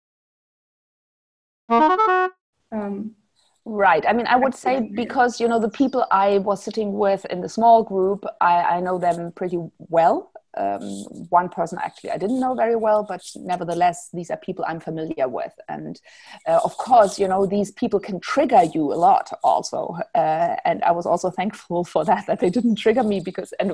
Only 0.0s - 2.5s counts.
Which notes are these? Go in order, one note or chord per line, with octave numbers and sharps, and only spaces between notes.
A#3
D#4
F#4
A4
F#4